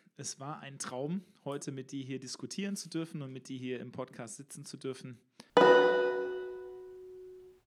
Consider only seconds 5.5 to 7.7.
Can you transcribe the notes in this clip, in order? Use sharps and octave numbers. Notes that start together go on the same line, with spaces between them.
F#4 B4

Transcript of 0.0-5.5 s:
es war ein Traum, heute mit dir hier diskutieren zu dürfen und mit dir hier im Podcast sitzen zu dürfen.